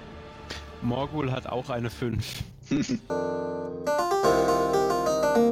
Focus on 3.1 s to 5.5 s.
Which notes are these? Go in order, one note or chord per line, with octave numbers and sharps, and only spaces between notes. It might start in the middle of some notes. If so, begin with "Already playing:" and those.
Already playing: F2 D#3 D4
D4
F4
G4
C2 C3 D#3 F4
F4
G4
F4
D#4
D4
A#3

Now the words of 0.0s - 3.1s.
Morgul hat auch eine 5.